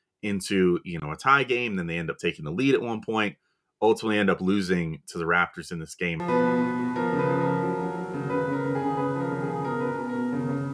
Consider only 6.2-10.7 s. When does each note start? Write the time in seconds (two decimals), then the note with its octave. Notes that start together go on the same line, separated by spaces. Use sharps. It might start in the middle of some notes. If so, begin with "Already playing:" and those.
Already playing: F3
6.28 B2 B4
6.46 B2
6.61 B2
6.79 B2
6.96 F3 A#4
7.13 C#3
7.19 B4
7.29 F3
7.41 A#4
7.46 F3
7.63 F#3
7.80 F#3
7.97 F#3
8.13 C#3
8.30 C#3 B4
8.47 C#3
8.52 A#4
8.64 C#3
8.75 G#4
8.81 C#3
8.97 C#3 B4
9.15 F3
9.20 A#4
9.31 C#3
9.42 G#4
9.48 C#3
9.65 B2 A#4
9.80 B2 B4
9.87 A#4
9.99 B2
10.09 A#4
10.15 B2
10.32 C#3
10.48 C#3